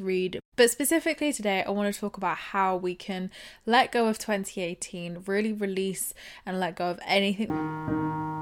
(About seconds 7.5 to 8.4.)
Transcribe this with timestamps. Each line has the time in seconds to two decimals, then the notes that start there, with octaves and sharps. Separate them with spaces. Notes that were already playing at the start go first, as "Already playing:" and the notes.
Already playing: D#3
7.88 D#3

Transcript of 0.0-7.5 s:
read. But specifically today, I want to talk about how we can let go of 2018, really release and let go of anything